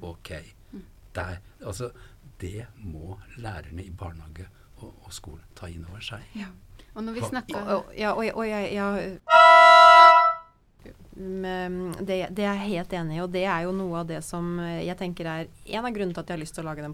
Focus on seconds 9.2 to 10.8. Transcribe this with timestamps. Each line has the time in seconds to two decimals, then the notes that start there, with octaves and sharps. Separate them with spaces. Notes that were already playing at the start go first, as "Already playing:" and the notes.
9.30 E5 F5 B5